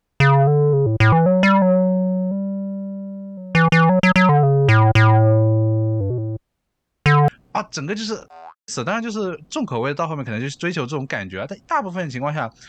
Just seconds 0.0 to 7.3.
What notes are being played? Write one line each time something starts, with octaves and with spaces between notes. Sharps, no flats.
C#3
D3
C#3
A2
A2
E3
F#3
G3
F#3
G3
F#3
E3
E3
F#3
F#3
F#3
D3
C#3
A2
A2
G2
B2
A2
D3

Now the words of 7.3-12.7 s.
啊，整个就是死，当然就是重口味到后面可能就是追求这种感觉，但大部分情况下，